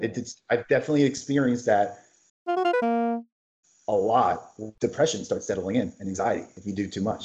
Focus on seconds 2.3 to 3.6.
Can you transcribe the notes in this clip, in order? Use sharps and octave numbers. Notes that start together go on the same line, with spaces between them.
F4
F#4
F4
B4
A#3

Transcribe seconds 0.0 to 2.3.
Yeah. it's I've definitely experienced that